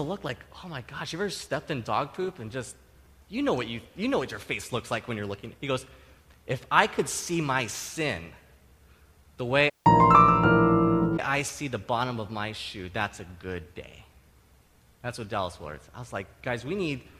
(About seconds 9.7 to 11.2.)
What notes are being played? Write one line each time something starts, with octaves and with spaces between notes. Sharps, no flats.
A#1 A2 E3 A#3 E4 A#5
C6
E6
D6
E6
A#1 A2 E3 A#3 E4 F6
A2 E3 A3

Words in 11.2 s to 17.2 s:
I see the bottom of my shoe, that's a good day. That's what Dallas Willard. I was like, guys, we need